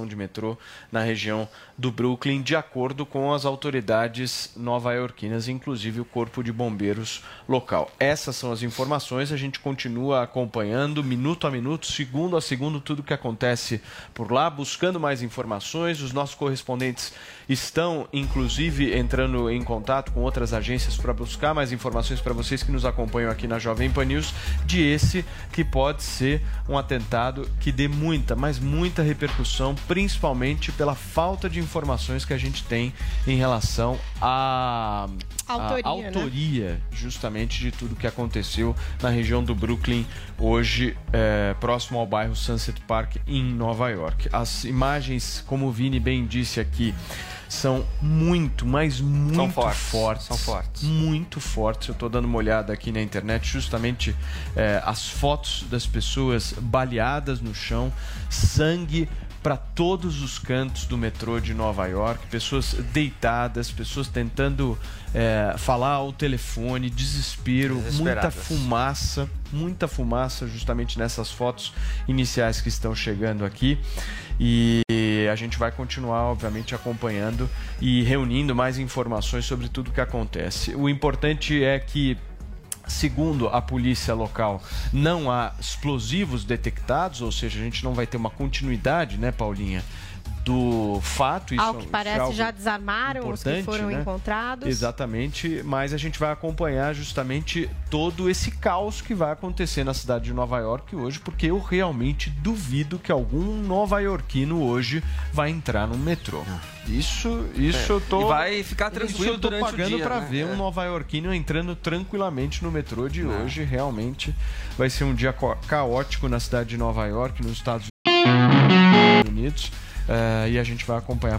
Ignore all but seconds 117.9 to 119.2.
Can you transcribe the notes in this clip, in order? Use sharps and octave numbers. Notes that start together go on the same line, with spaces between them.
F4
B2
C2 C#3
F#3
A#2 G#4